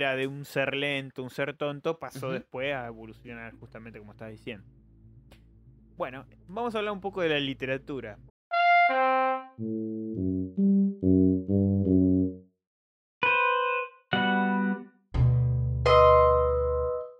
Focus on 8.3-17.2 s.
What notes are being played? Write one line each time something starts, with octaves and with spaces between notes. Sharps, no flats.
F5
C4
A2
F#2
G3
F#2
G2
F#2
B4 C5
G3 B3 F#4 F#5
D2 B2
B4 D#5 C6 E6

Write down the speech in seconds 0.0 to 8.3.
era de un ser lento, un ser tonto, pasó después a evolucionar justamente como estás diciendo. Bueno, vamos a hablar un poco de la literatura.